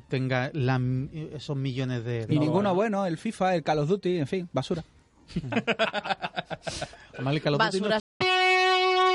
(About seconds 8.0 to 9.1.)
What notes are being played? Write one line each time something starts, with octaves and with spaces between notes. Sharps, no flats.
F#4